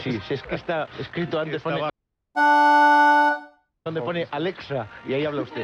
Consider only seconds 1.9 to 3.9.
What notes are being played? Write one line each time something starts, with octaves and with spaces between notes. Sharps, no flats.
D4 F#5